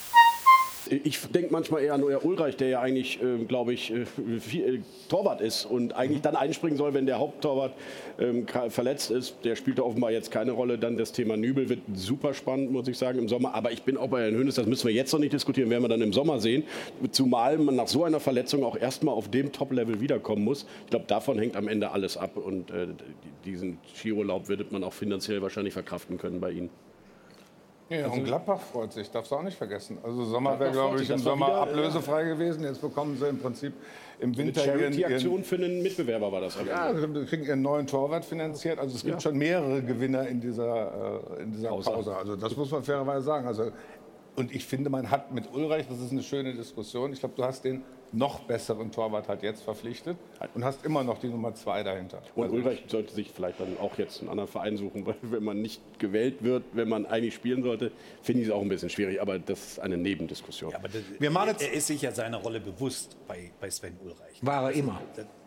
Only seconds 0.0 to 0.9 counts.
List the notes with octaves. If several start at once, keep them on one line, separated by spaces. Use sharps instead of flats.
A#5
C6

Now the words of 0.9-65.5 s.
Ich denke manchmal eher an Neuer Ulreich, der ja eigentlich, äh, glaube ich, äh, viel, äh, Torwart ist und eigentlich dann einspringen soll, wenn der Haupttorwart ähm, verletzt ist. Der spielt da offenbar jetzt keine Rolle. Dann das Thema Nübel wird super spannend, muss ich sagen, im Sommer. Aber ich bin auch bei Herrn Hoeneß, das müssen wir jetzt noch nicht diskutieren, werden wir dann im Sommer sehen. Zumal man nach so einer Verletzung auch erstmal auf dem Top-Level wiederkommen muss. Ich glaube, davon hängt am Ende alles ab. Und äh, diesen Skiurlaub wird man auch finanziell wahrscheinlich verkraften können bei Ihnen. Ja, und Gladbach freut sich, darfst du auch nicht vergessen. Also Sommer wäre, glaube ich, im Sommer wieder, ablösefrei gewesen. Jetzt bekommen sie im Prinzip im Winter ihren, ihren, Charity-Aktion für einen Mitbewerber war das. ja, sie kriegen ihren neuen Torwart finanziert. Also es gibt Ja. schon mehrere Gewinner in dieser, äh, in dieser Pause. Pause. Also das muss man fairerweise sagen. Also, und ich finde, man hat mit Ulreich, das ist eine schöne Diskussion, ich glaube, du hast den noch besseren Torwart halt jetzt verpflichtet und hast immer noch die Nummer zwei dahinter. Und Also, Ulreich sollte sich vielleicht dann auch jetzt einen anderen Verein suchen, weil wenn man nicht gewählt wird, wenn man eigentlich spielen sollte, finde ich es auch ein bisschen schwierig. Aber das ist eine Nebendiskussion. Aber das, Wir machen jetzt- er ist sich ja seiner Rolle bewusst bei, bei Sven Ulreich. War er immer. Das,